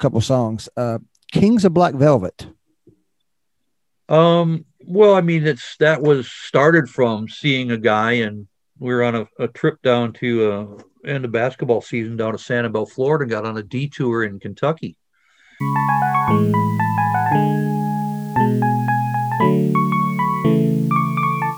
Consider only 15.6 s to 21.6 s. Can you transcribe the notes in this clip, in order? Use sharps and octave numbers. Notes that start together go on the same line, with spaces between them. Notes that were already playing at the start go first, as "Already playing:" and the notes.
Already playing: C#3 G#3 B5 C#6
A5
G#5
F#5
C#6
A2 E3 G#3 C#6
B5
A5
G#5
F#5
A5
D3 G#3 G#5
B2 G#3 A5
G#5
G#5
G#5
A5
D3 F#3 A3 B5
C#6
C#6
B5
C#3 E3 A3
D6
C#6
D6
C#6
A5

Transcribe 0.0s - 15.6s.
couple songs. Uh, Kings of Black Velvet. Um, well, I mean, it's that was started from seeing a guy, and we were on a, a trip down to uh, end of basketball season down to Sanibel, Florida, got on a detour in Kentucky